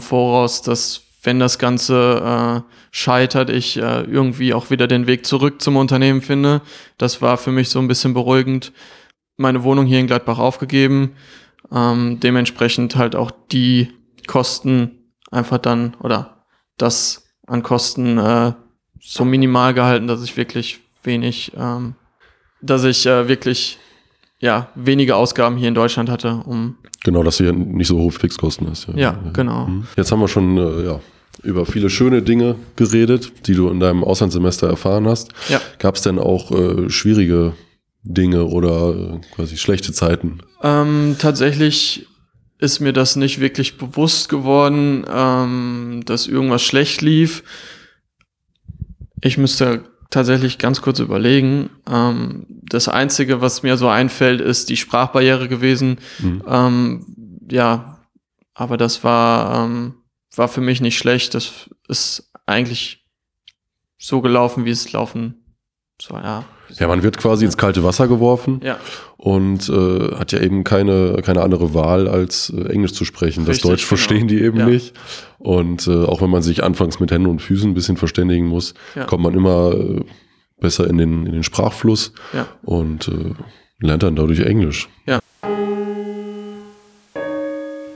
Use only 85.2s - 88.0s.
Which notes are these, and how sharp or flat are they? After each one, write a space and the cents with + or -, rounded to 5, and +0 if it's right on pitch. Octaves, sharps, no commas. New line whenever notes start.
G#3 +0 G#4 -45
D#4 -25 C#5 +0